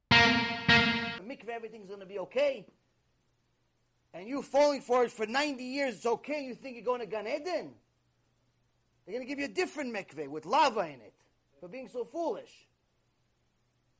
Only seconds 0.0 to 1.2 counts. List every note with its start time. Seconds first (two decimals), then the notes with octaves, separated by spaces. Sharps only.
0.12 A#3
0.70 A#3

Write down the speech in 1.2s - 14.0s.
mikveh, everything's going to be okay? And you falling for it for 90 years, it's okay, you think you're going to Gan Eden? They're going to give you a different mikveh with lava in it for being so foolish.